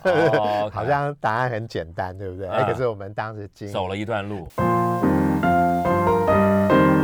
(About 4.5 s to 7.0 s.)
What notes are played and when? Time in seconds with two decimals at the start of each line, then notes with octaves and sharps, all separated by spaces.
4.58 A#2 F3 C5 C6
5.01 F2 D#3 G3
5.43 F2 F3 F5 F6
5.85 G2 F3 C5 C6
6.07 A#4 A#5
6.27 G2 G3 D#5 D#6
6.70 F2 D#3 G3 C5 C6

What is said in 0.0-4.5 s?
哦 好像答案很简单，对不对？哎、啊可是我们当时经走了一段路。